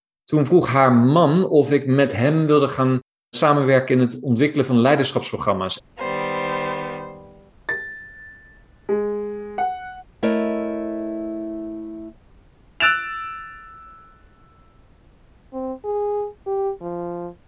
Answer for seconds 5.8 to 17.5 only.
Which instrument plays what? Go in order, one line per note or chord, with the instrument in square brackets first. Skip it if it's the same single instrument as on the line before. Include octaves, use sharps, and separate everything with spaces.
[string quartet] D#3 G3 B3 [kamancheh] C5
[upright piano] A6
G#3
F#5
[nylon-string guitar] A3 E4 A#4 C#5 D#5
[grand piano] E6 F#6 A6 D7 E7 F7
[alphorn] C4
G#4
G4
F3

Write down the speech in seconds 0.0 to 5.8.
Toen vroeg haar man of ik met hem wilde gaan samenwerken in het ontwikkelen van leiderschapsprogramma's.